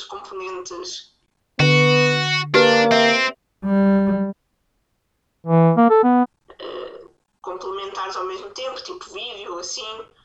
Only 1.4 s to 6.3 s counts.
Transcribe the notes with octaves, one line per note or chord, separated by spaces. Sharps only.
D3 B3 F#4
A#3 D4 G4 B4
C4 E5
G3
E3
A#3
A4
B3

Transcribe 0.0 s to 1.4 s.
componentes